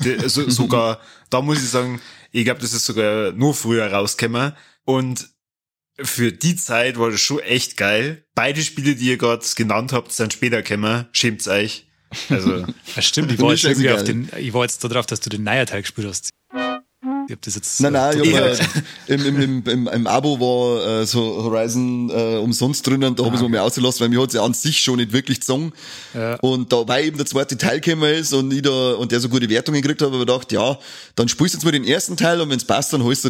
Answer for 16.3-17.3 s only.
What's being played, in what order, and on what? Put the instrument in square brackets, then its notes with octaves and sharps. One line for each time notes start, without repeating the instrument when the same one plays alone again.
[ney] C4 [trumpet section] F#4 B4 D#5 F#5
[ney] C4
C#4